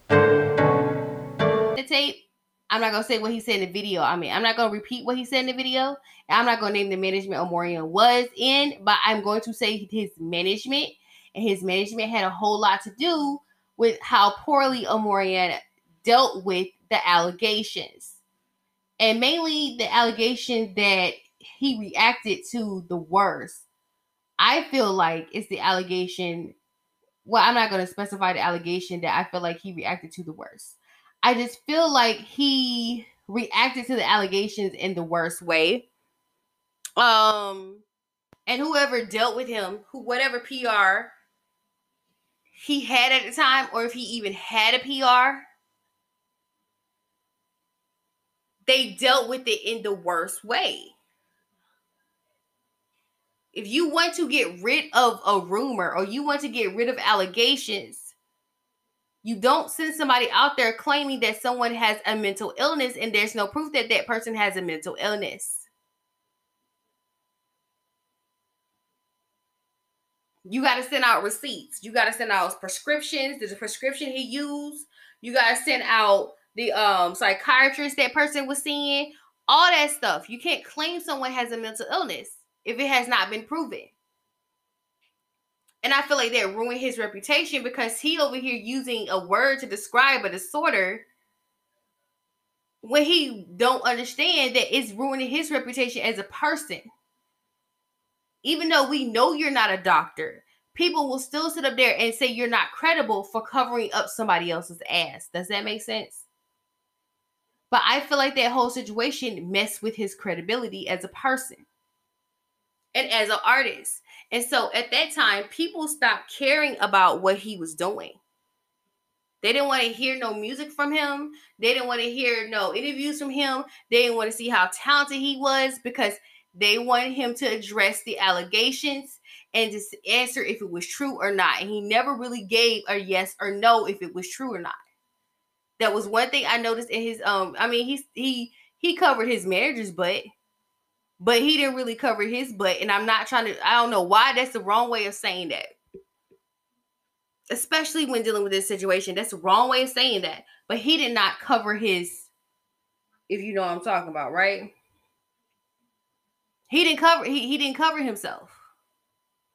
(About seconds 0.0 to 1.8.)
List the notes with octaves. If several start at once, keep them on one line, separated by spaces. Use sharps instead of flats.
A2 D3 A#3 C5 F#5
B2 D3 F#3 C#4
A3 A#3 D5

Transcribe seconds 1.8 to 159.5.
the tape. I'm not to say what he said in the video. I mean, I'm not to repeat what he said in the video. I'm not to name the management Omarion was in, but I'm going to say his management. And his management had a whole lot to do with how poorly Omarion dealt with the allegations. And mainly the allegation that he reacted to the worst. I feel like it's the allegation well, I'm not to specify the allegation that I feel like he reacted to the worst. I just feel like he reacted to the allegations in the worst way. Um, and whoever dealt with him, who whatever PR he had at the time, or if he even had a PR, they dealt with it in the worst way if you want to get rid of a rumor or you want to get rid of allegations, You don't send somebody out there claiming that someone has a mental illness and there's no proof that that person has a mental illness. You got to send out receipts. You got to send out prescriptions. There's a prescription he used. You got to send out the um psychiatrist that person was seeing. All that stuff. You can't claim someone has a mental illness if it has not been proven. And I feel like that ruined his reputation because he over here using a word to describe a disorder when he don't understand that it's ruining his reputation as a person even though we know you're not a doctor, people will still sit up there and say you're not credible for covering up somebody else's ass. Does that make sense? But I feel like that whole situation messed with his credibility as a person and as an artist. And so at that time, people stopped caring about what he was doing. They didn't want to hear no music from him. They didn't want to hear no interviews from him. They didn't want to see how talented he was because they wanted him to address the allegations and just answer if it was true or not. And he never really gave a yes or no if it was true or not. That was one thing I noticed in his um. I mean, he's he he covered his manager's butt, but he didn't really cover his butt. And I'm not trying to. I don't know why that's the wrong way of saying that. Especially when dealing with this situation, that's the wrong way of saying that. But he did not cover his. If you know what I'm talking about, right? He didn't cover he, he didn't cover himself.